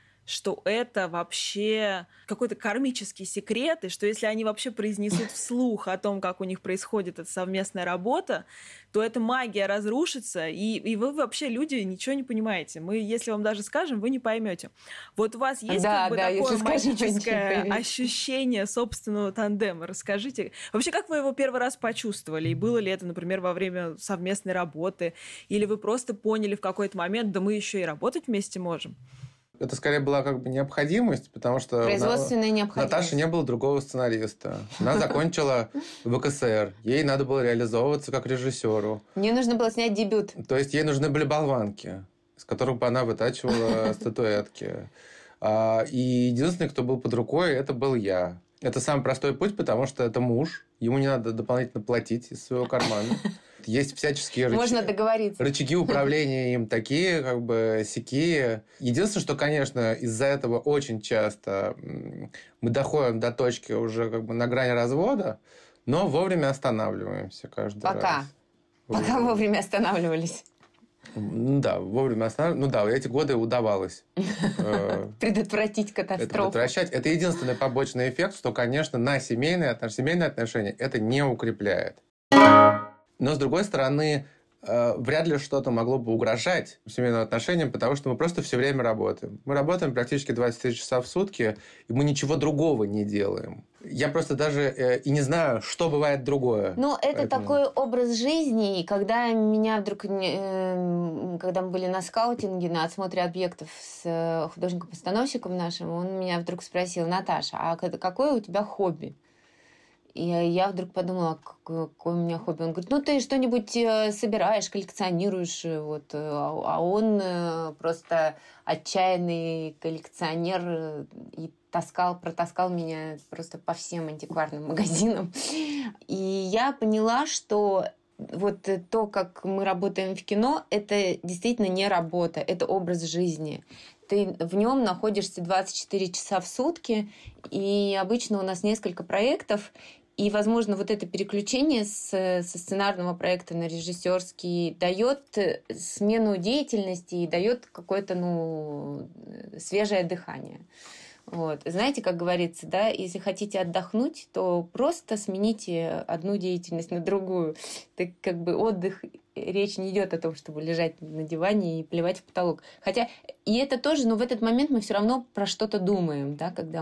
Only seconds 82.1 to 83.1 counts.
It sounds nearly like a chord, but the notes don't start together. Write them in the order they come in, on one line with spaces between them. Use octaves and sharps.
C#4 G3 G#3 G#2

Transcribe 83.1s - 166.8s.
Но, с другой стороны, вряд ли что-то могло бы угрожать семейным отношениям, потому что мы просто все время работаем. Мы работаем практически 23 часа в сутки, и мы ничего другого не делаем. Я просто даже э, и не знаю, что бывает другое. Ну, это Поэтому... такой образ жизни, и когда меня вдруг, э, когда мы были на скаутинге, на осмотре объектов с э, художником-постановщиком нашим, он меня вдруг спросил, Наташа, а какое у тебя хобби? И я вдруг подумала, какое у меня хобби. Он говорит, ну ты что-нибудь э, собираешь, коллекционируешь. Э, вот. Э, а, а он просто отчаянный коллекционер и таскал, протаскал меня просто по всем антикварным магазинам. И я поняла, что вот то, как мы работаем в кино, это действительно не работа, это образ жизни ты в нем находишься 24 часа в сутки, и обычно у нас несколько проектов, и, возможно, вот это переключение с, со сценарного проекта на режиссерский дает смену деятельности и дает какое-то ну, свежее дыхание. Вот. Знаете, как говорится, да, если хотите отдохнуть, то просто смените одну деятельность на другую. Так как бы отдых речь не идет о том, чтобы лежать на диване и плевать в потолок. Хотя и это тоже, но в этот момент мы все равно про что-то думаем, да, когда